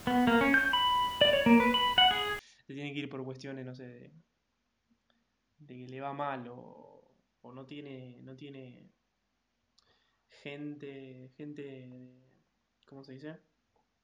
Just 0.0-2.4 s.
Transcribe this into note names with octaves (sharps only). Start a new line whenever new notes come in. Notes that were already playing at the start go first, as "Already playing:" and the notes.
B3
A#3
C#4
G6
B5
D5
C#5
A#3
B4
B5
F#5
G#4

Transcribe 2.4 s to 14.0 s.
se tiene que ir por cuestiones, no sé, de, de que le va mal o, o no tiene, no tiene gente, gente, ¿cómo se dice?